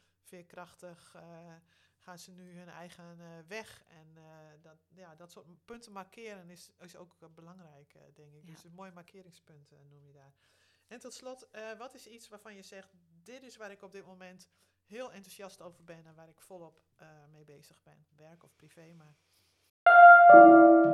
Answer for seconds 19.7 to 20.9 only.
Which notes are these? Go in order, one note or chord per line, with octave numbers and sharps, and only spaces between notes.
F5
E4 D5